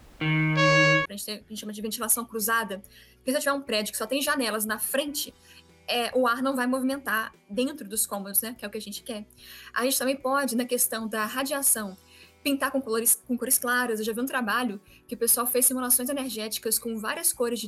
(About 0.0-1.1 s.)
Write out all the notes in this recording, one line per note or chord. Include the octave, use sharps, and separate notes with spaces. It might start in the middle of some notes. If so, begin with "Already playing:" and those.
D#3
C#5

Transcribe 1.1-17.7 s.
para a gente ter, a gente chama de ventilação cruzada. Porque se eu tiver um prédio que só tem janelas na frente, é, o ar não vai movimentar dentro dos cômodos, né? Que é o que a gente quer. A gente também pode, na questão da radiação, pintar com cores, com cores claras. Eu já vi um trabalho que o pessoal fez simulações energéticas com várias cores de